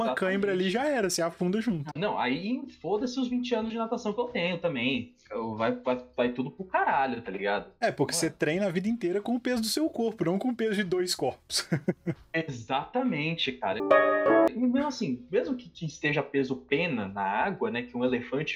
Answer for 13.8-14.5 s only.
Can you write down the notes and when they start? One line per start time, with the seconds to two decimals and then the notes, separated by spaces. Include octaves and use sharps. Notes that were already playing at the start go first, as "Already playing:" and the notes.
Already playing: D4 G4
13.91 C#5 D#5
14.26 E4 A4 C#5